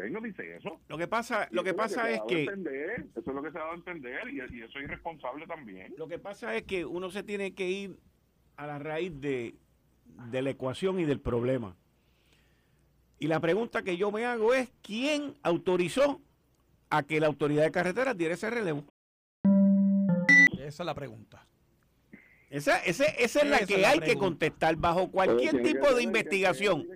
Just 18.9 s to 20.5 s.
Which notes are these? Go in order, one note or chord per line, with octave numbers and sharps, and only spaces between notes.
G3
F3
C#4 B6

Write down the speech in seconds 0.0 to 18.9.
Ahí no dice eso. Lo que pasa, lo que pasa es que... eso es lo que se ha dado a entender y, y, eso es irresponsable también. Lo que pasa es que uno se tiene que ir a la raíz de, de la ecuación y del problema. Y la pregunta que yo me hago es, ¿quién autorizó a que la autoridad de carreteras diera ese relevo?